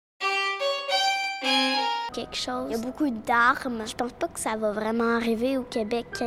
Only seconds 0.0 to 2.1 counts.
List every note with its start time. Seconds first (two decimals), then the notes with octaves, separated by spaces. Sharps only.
0.21 G4
0.60 C#5
0.89 G5
1.41 C4 G#5
1.76 A#4